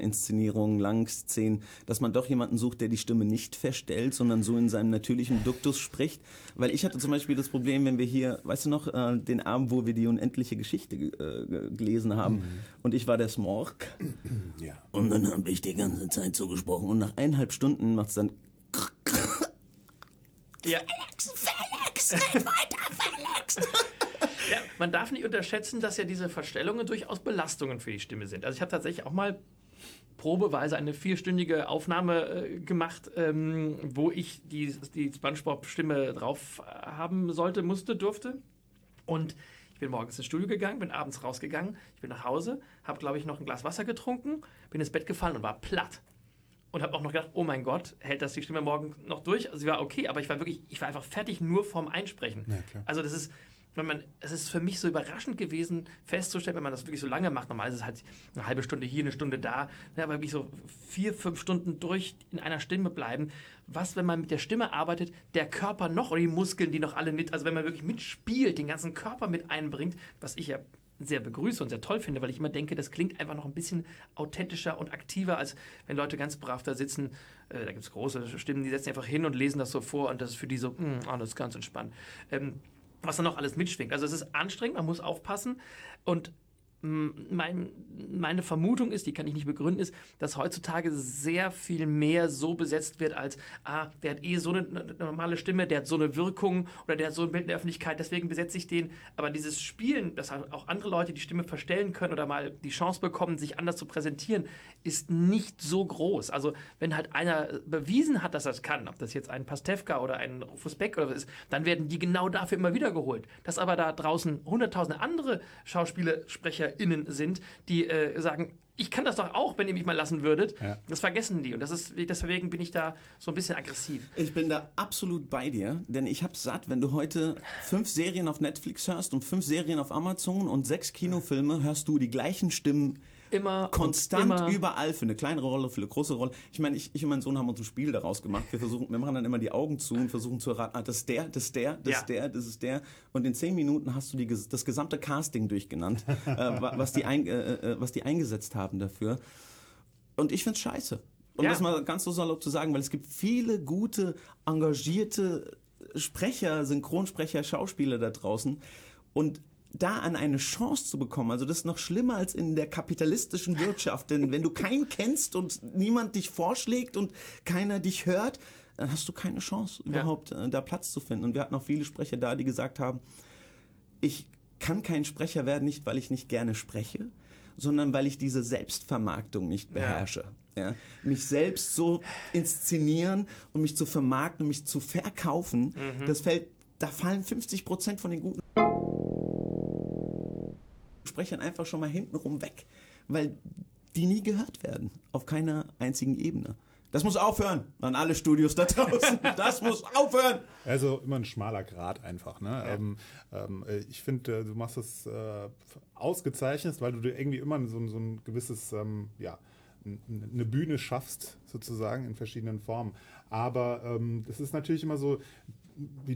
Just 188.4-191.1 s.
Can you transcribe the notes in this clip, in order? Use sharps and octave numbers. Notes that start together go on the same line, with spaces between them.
E1 A3 F4 G#4